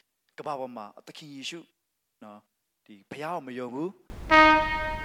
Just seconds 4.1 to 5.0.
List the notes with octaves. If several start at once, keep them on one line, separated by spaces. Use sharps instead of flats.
D#4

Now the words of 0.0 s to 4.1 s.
ကမ္ဘာပေါ်မှာသခင်ယေရှုနော်ဒီဘုရားကိုမယုံဘူး